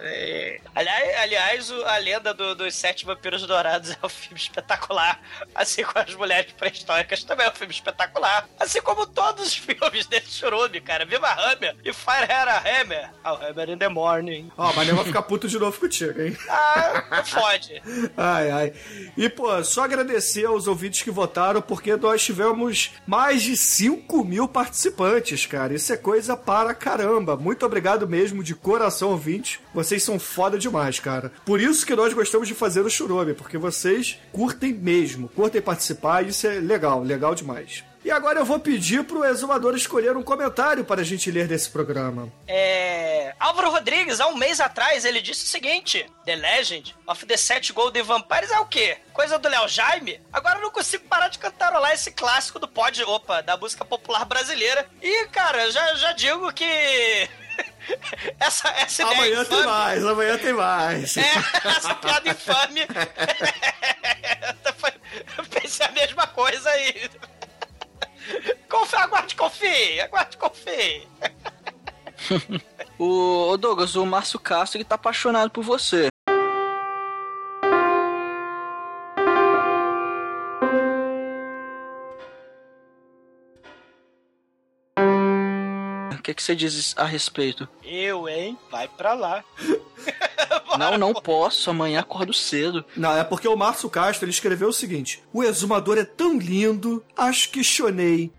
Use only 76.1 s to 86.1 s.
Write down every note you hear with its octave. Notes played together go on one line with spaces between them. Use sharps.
G4
G4
F4
G4
F4
G4
F4
C4
G3